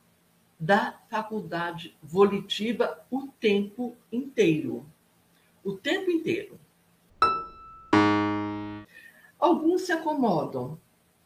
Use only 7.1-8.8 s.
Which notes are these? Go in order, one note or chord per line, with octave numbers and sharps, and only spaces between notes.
E6
G#2